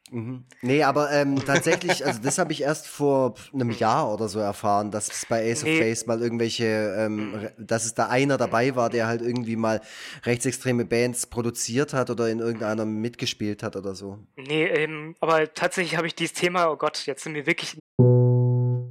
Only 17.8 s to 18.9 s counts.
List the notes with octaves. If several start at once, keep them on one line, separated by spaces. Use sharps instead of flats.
B2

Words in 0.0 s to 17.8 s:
Mhm. Nee, aber ähm, tatsächlich, also das habe ich erst vor einem Jahr oder so erfahren, dass es bei Ace of Base mal irgendwelche, ähm, mhm. dass es da einer dabei war, der halt irgendwie mal rechtsextreme Bands produziert hat oder in irgendeiner mitgespielt hat oder so. Nee, ähm, aber tatsächlich habe ich dieses Thema, oh Gott, jetzt sind wir wirklich in